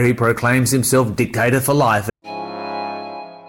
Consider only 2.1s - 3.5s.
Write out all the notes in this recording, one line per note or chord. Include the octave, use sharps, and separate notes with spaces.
G#2 F3 C#4 E4 G#5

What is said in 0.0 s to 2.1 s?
He proclaims himself dictator for life.